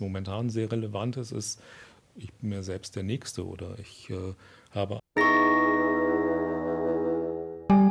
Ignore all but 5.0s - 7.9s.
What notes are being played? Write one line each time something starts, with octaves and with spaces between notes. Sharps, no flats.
E2 D#4 G#4 C#6 A#6
G3 G#5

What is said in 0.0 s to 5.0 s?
momentan sehr relevant ist, ist ich bin mir selbst der Nächste oder ich äh, habe